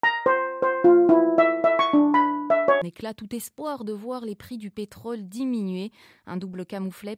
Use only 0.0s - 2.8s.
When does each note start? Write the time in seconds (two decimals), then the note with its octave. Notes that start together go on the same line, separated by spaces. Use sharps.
0.03 A#5
0.26 C5
0.62 C5
0.84 F4
1.09 E4
1.38 E5
1.64 E5
1.79 C#6
1.93 D4
2.14 B5
2.50 E5
2.68 C#5